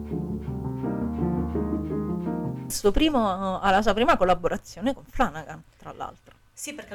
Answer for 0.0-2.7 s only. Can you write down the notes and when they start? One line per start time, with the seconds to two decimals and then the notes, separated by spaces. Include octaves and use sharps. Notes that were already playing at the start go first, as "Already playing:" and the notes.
Already playing: D2
0.11 D3 F3 G#3
0.29 D2
0.47 C3 G3
0.65 C3
0.83 G3 A#3 D#4
1.01 D#2
1.18 D3 F3
1.37 D#2
1.54 D3 G#3 D#4
1.72 D#3
1.90 G#3 D#4 G#4
2.08 F3
2.26 A#3 D#4 A#4
2.44 C3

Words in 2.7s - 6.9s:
suo primo, ha la sua prima collaborazione con Flanagan, tra l'altro. Sì, perché